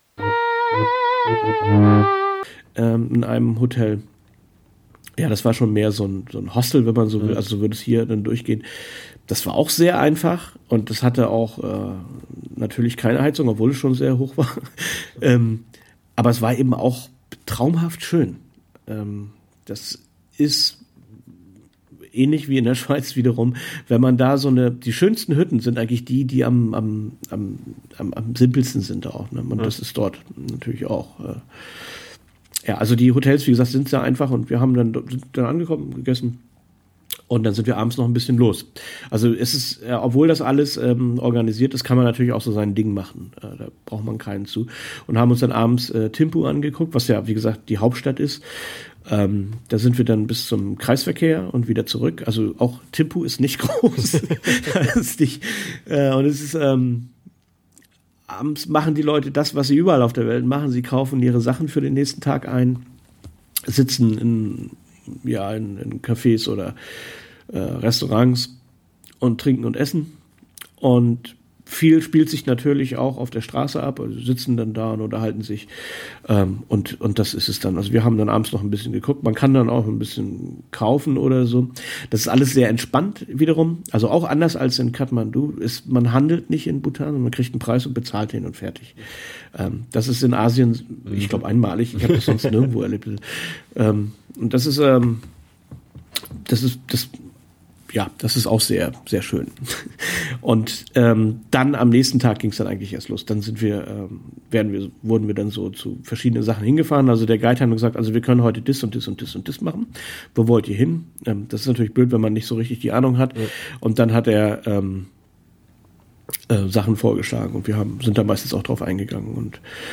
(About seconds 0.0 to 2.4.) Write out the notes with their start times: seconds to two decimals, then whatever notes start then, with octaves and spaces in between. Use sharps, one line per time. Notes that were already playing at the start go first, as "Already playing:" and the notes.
0.20 G#2 A#4
0.74 A2 B4
1.27 A#2 A4
1.45 A2
1.63 G#2
1.80 G4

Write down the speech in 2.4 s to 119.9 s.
ähm, in einem Hotel ja, das war schon mehr so ein, so ein Hostel, wenn man so will. Mhm. Also so würde es hier dann durchgehen. Das war auch sehr einfach und das hatte auch äh, natürlich keine Heizung, obwohl es schon sehr hoch war. ähm, aber es war eben auch traumhaft schön. Ähm, das ist ähnlich wie in der Schweiz wiederum, wenn man da so eine, die schönsten Hütten sind eigentlich die, die am, am, am, am, am simpelsten sind auch. Ne? Und das ist dort natürlich auch. Äh, ja, also die Hotels, wie gesagt, sind sehr einfach und wir haben dann, sind dann angekommen, gegessen und dann sind wir abends noch ein bisschen los. Also es ist, äh, obwohl das alles ähm, organisiert ist, kann man natürlich auch so sein Ding machen. Äh, da braucht man keinen zu. Und haben uns dann abends äh, Timpu angeguckt, was ja, wie gesagt, die Hauptstadt ist. Ähm, da sind wir dann bis zum Kreisverkehr und wieder zurück. Also auch Timpu ist nicht groß. ist nicht, äh, und es ist, ähm, abends machen die Leute das, was sie überall auf der Welt machen. Sie kaufen ihre Sachen für den nächsten Tag ein, sitzen in, ja, in, in Cafés oder äh, Restaurants und trinken und essen. Und viel spielt sich natürlich auch auf der Straße ab, also sitzen dann da und unterhalten sich. Ähm, und, und das ist es dann. Also wir haben dann abends noch ein bisschen geguckt. Man kann dann auch ein bisschen kaufen oder so. Das ist alles sehr entspannt wiederum. Also auch anders als in Kathmandu. Ist, man handelt nicht in Bhutan, man kriegt einen Preis und bezahlt den und fertig. Ähm, das ist in Asien, ich glaube, einmalig. Ich habe das sonst nirgendwo erlebt. Ähm, und das ist, ähm, das ist, das ja, das ist auch sehr, sehr schön. Und ähm, dann am nächsten Tag ging es dann eigentlich erst los. Dann sind wir, ähm, werden wir, wurden wir dann so zu verschiedenen Sachen hingefahren. Also der Guide hat gesagt, also wir können heute das und das und das und das machen. Wo wollt ihr hin? Ähm, das ist natürlich blöd, wenn man nicht so richtig die Ahnung hat. Ja. Und dann hat er ähm, äh, Sachen vorgeschlagen und wir haben, sind da meistens auch drauf eingegangen und